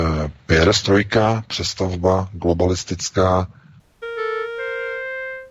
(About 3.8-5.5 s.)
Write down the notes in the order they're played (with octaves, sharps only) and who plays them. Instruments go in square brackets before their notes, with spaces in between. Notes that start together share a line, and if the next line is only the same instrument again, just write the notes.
[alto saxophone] A#4
[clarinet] A4
C5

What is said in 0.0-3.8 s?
perestrojka, přestavba globalistická,